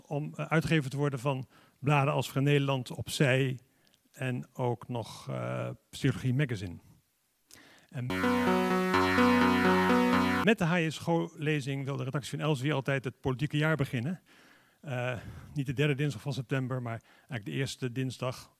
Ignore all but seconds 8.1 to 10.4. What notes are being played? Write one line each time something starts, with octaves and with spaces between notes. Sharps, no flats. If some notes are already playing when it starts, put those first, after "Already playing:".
Already playing: F#2
B3
F#3
F#3
F#2
B3
F#2
F#3
B3
F#2